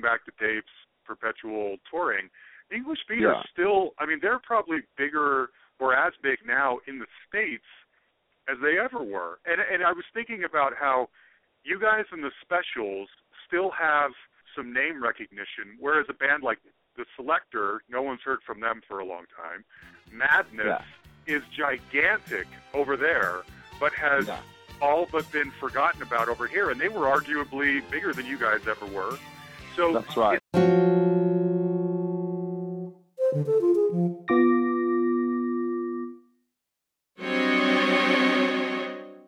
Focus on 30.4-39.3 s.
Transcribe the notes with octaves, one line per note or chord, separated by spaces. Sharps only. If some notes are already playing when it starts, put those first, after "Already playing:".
F3 F#3 F#4
C5
D3
A4
F4
G#4
F3
B3 F4 D6 A#6
F#3 G3 C4 D4 C#5 D#5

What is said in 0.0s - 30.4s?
back to Dave's perpetual touring. The English beat are Yeah. still, I mean, they're probably bigger or as big now in the states as they ever were. And and I was thinking about how you guys in the specials still have some name recognition, whereas a band like the Selecter, no one's heard from them for a long time. Madness Yeah. is gigantic over there, but has Yeah. All but been forgotten about over here, and they were arguably bigger than you guys ever were. So That's right.